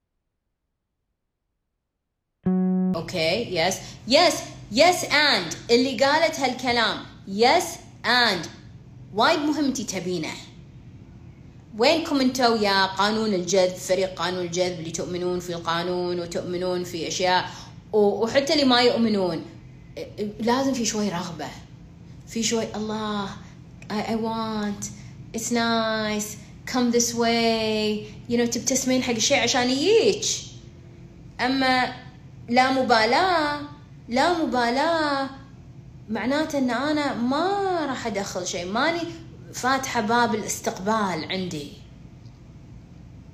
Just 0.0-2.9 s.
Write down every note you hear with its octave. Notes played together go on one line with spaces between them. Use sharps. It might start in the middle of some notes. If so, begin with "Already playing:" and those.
F#3